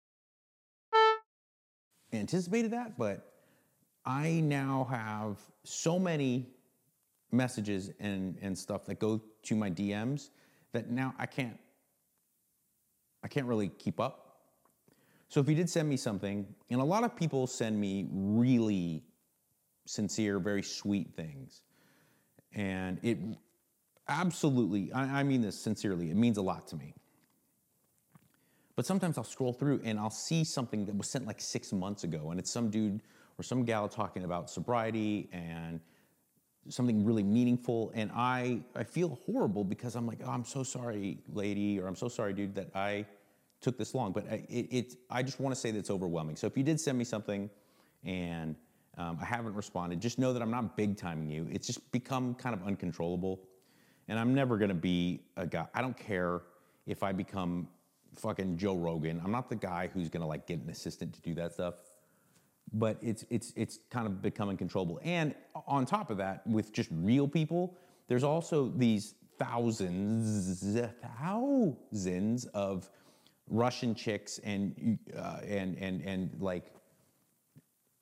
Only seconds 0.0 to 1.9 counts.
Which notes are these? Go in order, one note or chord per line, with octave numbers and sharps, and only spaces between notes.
A4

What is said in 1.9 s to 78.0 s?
anticipated that, but I now have so many messages and, and stuff that go to my DMs that now I can't I can't really keep up. So if you did send me something, and a lot of people send me really sincere, very sweet things. And it absolutely, I, I mean this sincerely, it means a lot to me. But sometimes I'll scroll through and I'll see something that was sent like six months ago, and it's some dude or some gal talking about sobriety and something really meaningful and I, I feel horrible because i'm like oh, i'm so sorry lady or i'm so sorry dude that i took this long. But it, it i just want to say that it's overwhelming. So if you did send me something and um, i haven't responded just know that i'm not big timing you. It's just become kind of uncontrollable and i'm never going to be a guy i don't care if i become fucking joe rogan i'm not the guy who's to like get an assistant to do that stuff but it's it's it's kind of become uncontrollable. And on top of that, with just real people, there's also these thousands thousands of Russian chicks and uh, and and and like